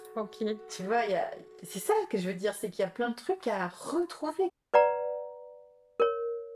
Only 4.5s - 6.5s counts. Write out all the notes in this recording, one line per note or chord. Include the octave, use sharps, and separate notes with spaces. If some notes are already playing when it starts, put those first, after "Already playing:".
B4 D5 F#5 A#5
A#4 C#5